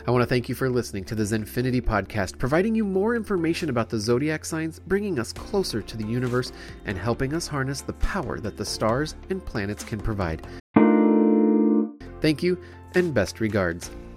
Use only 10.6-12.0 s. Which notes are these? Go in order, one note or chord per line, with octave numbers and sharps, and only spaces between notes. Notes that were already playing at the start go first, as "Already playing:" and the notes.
A3 D4 D#4 F4 A4 A#4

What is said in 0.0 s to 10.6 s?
I want to thank you for listening to the Zenfinity podcast, providing you more information about the zodiac signs, bringing us closer to the universe, and helping us harness the power that the stars and planets can provide.